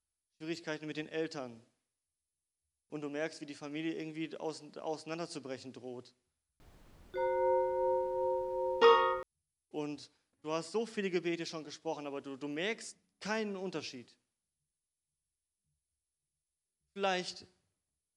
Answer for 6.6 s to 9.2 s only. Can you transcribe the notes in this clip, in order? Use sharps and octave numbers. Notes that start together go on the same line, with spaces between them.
F#4 C5 A#5
A#4 C#6 D#6